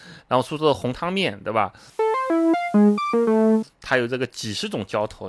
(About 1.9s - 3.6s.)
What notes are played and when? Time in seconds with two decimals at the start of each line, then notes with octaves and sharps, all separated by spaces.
1.99 A4
2.14 C5
2.30 E4
2.54 F5
2.74 G#3
2.98 D6
3.13 A#3
3.27 A3